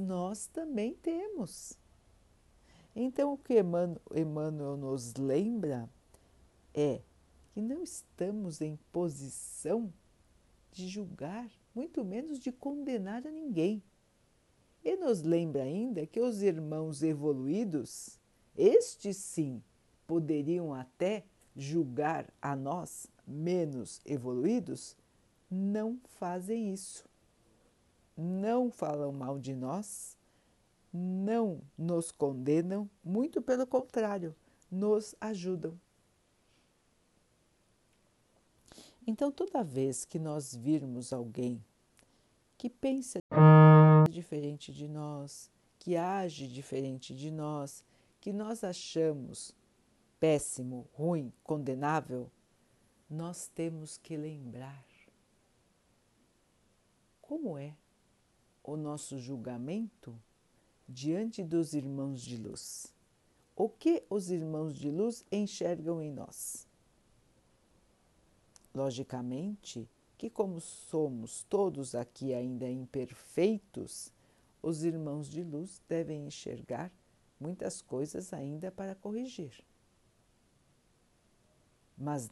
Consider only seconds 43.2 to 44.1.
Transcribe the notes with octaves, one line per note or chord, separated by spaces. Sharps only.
D#3